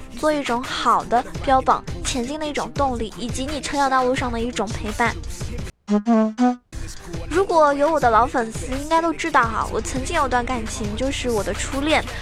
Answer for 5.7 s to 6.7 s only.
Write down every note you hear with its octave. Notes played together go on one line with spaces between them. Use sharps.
G#3
A#3
A3
B3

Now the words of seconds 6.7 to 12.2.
如果有我的老粉丝，应该都知道哈，我曾经有段感情，就是我的初恋，